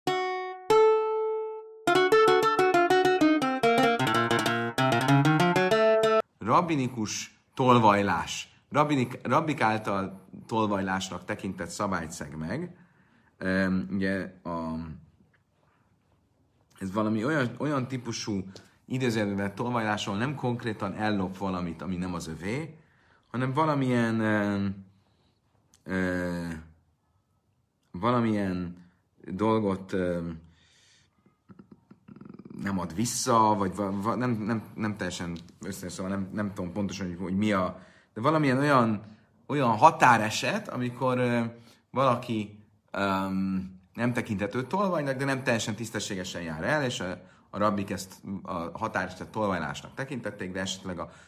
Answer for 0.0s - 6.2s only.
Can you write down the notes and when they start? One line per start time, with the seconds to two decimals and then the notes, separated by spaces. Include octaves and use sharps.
0.07 F#4
0.70 A4
1.87 F4
1.95 F#4
2.12 A4
2.28 F#4
2.43 A4
2.59 F#4
2.74 F4
2.90 F#4
3.05 F#4
3.21 D#4
3.42 C4
3.63 A#3
3.78 C4
3.83 A#3
3.99 C3
4.07 A2
4.14 A#2
4.31 A#2
4.39 A2
4.46 A#2
4.78 C3
4.92 A#2
5.01 C3
5.08 C#3
5.25 D#3
5.40 F3
5.56 F#3
5.71 A3
6.03 A3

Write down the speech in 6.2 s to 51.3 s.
rabinikus tolvajlás, rabbinik, rabbik által tolvajlásnak tekintett szabályt szeg meg. Ugye a, ez valami olyan, olyan típusú idézőjelben tolvajlásról nem konkrétan ellop valamit, ami nem az övé, hanem valamilyen ö, ö, valamilyen dolgot ö, nem ad vissza, vagy va, va, nem, nem, nem teljesen össze, szóval nem, nem tudom pontosan, hogy, hogy mi a, de valamilyen olyan, olyan határeset, amikor uh, valaki um, nem tekintető tolvajnak, de nem teljesen tisztességesen jár el, és a, a rabbik ezt a határeset tolvajlásnak tekintették, de esetleg a